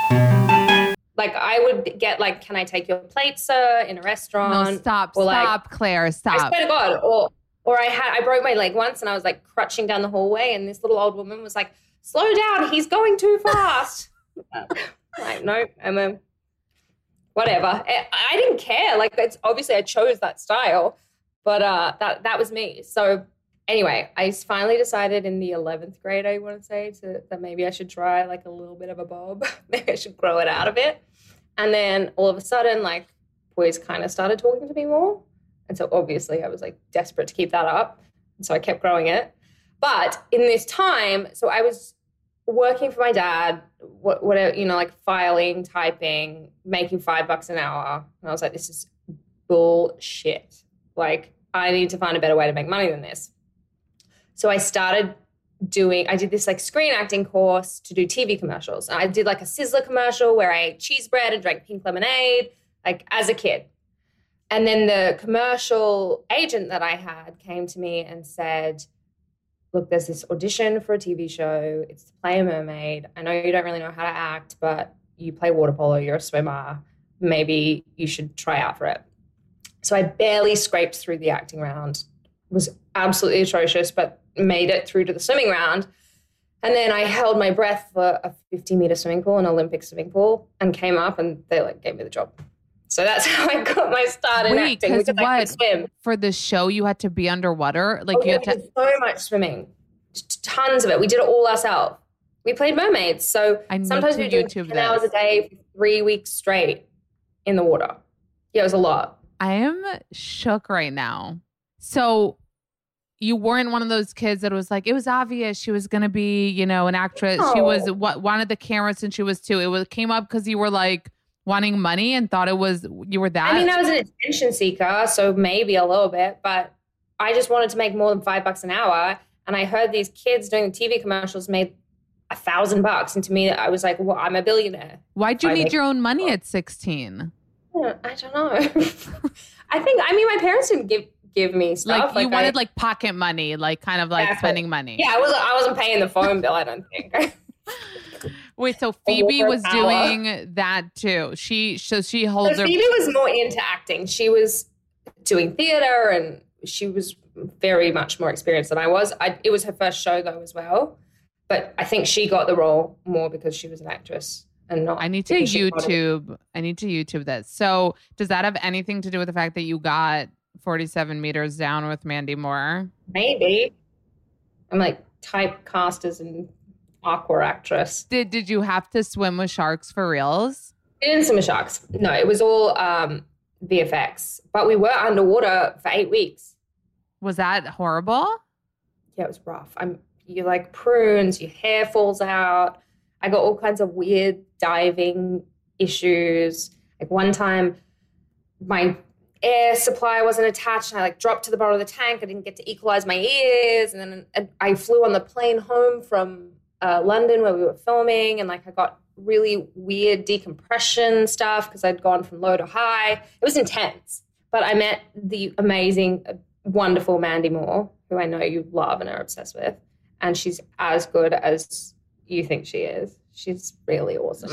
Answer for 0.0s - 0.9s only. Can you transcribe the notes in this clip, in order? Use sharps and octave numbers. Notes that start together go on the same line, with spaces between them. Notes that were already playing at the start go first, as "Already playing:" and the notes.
Already playing: A5
B2
G3
G3 A5
G3 G#5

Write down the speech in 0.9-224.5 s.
like I would get like, "Can I take your plate, sir?" in a restaurant. No, stop, or, like, stop, Claire, I stop. swear to God, or or I had I broke my leg once and I was like crutching down the hallway and this little old woman was like, "Slow down, he's going too fast." like no, I'm a whatever. I, I didn't care. Like it's obviously I chose that style, but uh, that that was me. So anyway, I finally decided in the eleventh grade, I want to say, to, that maybe I should try like a little bit of a bob. maybe I should grow it out a bit. And then all of a sudden, like boys kind of started talking to me more. And so obviously I was like desperate to keep that up. And so I kept growing it. But in this time, so I was working for my dad, what, whatever, you know, like filing, typing, making five bucks an hour. And I was like, this is bullshit. Like, I need to find a better way to make money than this. So I started doing, I did this like screen acting course to do TV commercials. I did like a Sizzler commercial where I ate cheese bread and drank pink lemonade, like as a kid. And then the commercial agent that I had came to me and said, Look, there's this audition for a TV show. It's to play a mermaid. I know you don't really know how to act, but you play water polo, you're a swimmer. Maybe you should try out for it. So I barely scraped through the acting round, was absolutely atrocious, but made it through to the swimming round. And then I held my breath for a 50 meter swimming pool, an Olympic swimming pool, and came up and they like gave me the job. So that's how I got my start in Wait, acting 'cause because what? swim. For the show, you had to be underwater. Like Oh, you had to. so much swimming, tons of it. We did it all ourselves. We played mermaids, so I sometimes we do YouTube ten hours a day for three weeks straight in the water. Yeah, it was a lot. I am shook right now. So you weren't one of those kids that was like, it was obvious she was going to be, you know, an actress. She was what wanted the camera since she was two. It was came up because you were like wanting money and thought it was you were that. I mean, I was an attention seeker, so maybe a little bit, but I just wanted to make more than five bucks an hour. And I heard these kids doing the TV commercials made a thousand bucks, and to me, I was like, "Well, I'm a billionaire." Why'd you I need your own money at 16? Uh, I don't know. I think I mean my parents didn't give give me stuff. Like, you I- wanted like pocket money, like kind of like Exactly. spending money. yeah, I wasn't I wasn't paying the phone bill. I don't think. Wait, so Phoebe was doing that too. She so she holds So her Phoebe was more into acting. She was doing theater and she was very much more experienced than I was. I, it was her first show though as well. But I think she got the role more because she was an actress and not. I need to because she wanted- YouTube. I need to YouTube this. So, does that have anything to do with the fact that you got 47 meters down with Mandy Moore? Maybe. I'm like typecast as an aqua actress. Did Did you have to swim with sharks for reals? We didn't swim with sharks. No, it was all um, VFX. But we were underwater for eight weeks. Was that horrible? yeah, it was rough. I'm you like prunes, your hair falls out. I got all kinds of weird diving issues. Like one time, my air supply wasn't attached, and I like dropped to the bottom of the tank. I didn't get to equalize my ears, and then I flew on the plane home from uh, London where we were filming, and like I got really weird decompression stuff because I'd gone from low to high. It was intense, but I met the amazing, uh, wonderful Mandy Moore, who I know you love and are obsessed with, and she's as good as you think she is. She's really awesome.